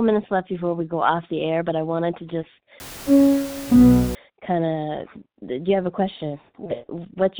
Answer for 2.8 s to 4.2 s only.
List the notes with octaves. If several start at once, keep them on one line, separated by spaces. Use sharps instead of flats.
C#4
B1 B2 B3